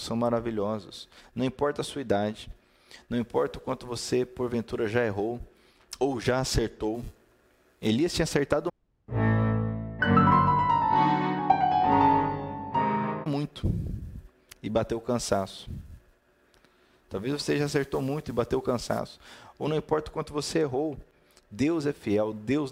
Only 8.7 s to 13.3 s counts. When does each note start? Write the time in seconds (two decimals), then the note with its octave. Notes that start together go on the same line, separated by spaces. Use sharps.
9.11 A1 A2 E3 A3
10.01 G1 F#2 D3 F#3 A#3 F#6
10.17 E6
10.27 B5
10.32 C6
10.47 B5
10.59 B5
10.69 A#5
10.82 A5
10.93 D3 F#3 B3 D#4 F#4 A5
11.38 G#5
11.50 G5
11.61 F#5
11.71 G#5
11.83 G1 G2 D#3 G#3 C#4 A5
11.92 A#5
12.01 A5
12.74 C3 D#3 G#3 A#5